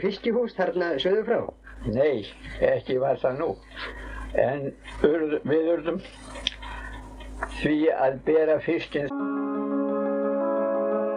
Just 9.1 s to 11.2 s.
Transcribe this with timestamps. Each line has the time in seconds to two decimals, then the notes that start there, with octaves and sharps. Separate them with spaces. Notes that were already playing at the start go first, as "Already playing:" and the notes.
Already playing: C#4 G#4
9.19 G#3
9.36 G#4
9.55 G#3
9.71 C#4
9.89 G#3
10.05 G#4
10.23 G#3
10.40 E4
10.56 G#3
10.74 G#4
10.91 G#3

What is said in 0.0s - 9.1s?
fiskihús þarna sögum frá? Nei, ekki var það nú. En við urðum því að bera fiskinn